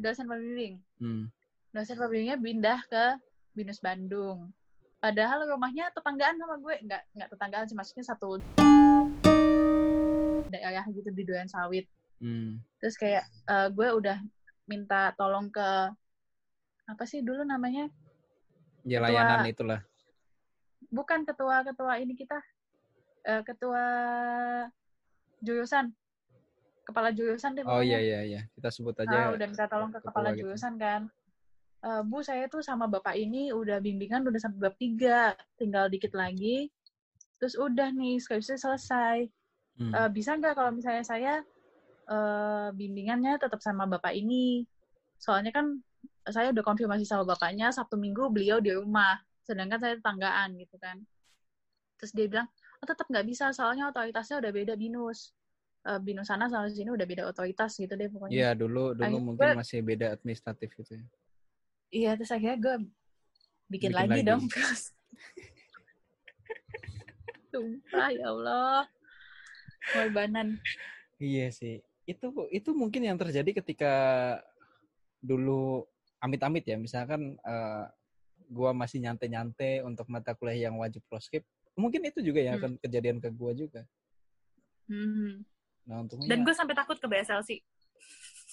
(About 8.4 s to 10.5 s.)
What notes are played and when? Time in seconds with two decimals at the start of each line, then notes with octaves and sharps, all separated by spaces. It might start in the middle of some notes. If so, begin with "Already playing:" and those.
8.58 D4 G#5
9.24 D#4 D5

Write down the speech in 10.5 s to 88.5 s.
daerah gitu di Duren Sawit. Hmm. terus kayak eh, gue udah minta tolong ke apa sih dulu namanya Ya Ketua- layanan itulah. bukan ketua ketua ini kita Eh, ketua jurusan kepala jurusan deh Oh iya iya iya, kita sebut aja. udah minta tolong ke ketua kepala gitu. jurusan kan Eh, bu saya tuh sama bapak ini udah bimbingan udah sampai bab tiga tinggal dikit lagi terus udah nih skripsi selesai Hmm. Eh, bisa nggak kalau misalnya saya eh, bimbingannya tetap sama bapak ini soalnya kan saya udah konfirmasi sama bapaknya sabtu minggu beliau di rumah sedangkan saya tetanggaan gitu kan terus dia bilang oh, tetap nggak bisa soalnya otoritasnya udah beda binus Eh, binus sana sama sini udah beda otoritas gitu deh pokoknya Iya dulu dulu Akhirnya mungkin gue- masih beda administratif gitu ya. iya terus akhirnya gue bikin, Bikin lagi, lagi. dong terus sumpah ya Allah korbanan Iya sih. Itu itu mungkin yang terjadi ketika dulu amit-amit ya, misalkan eh, gua masih nyante-nyante untuk mata kuliah yang wajib proskip. Mungkin itu juga yang Hmm. akan kejadian ke gua juga. Hmm. Nah, untungnya dan gue sampai takut ke BSLC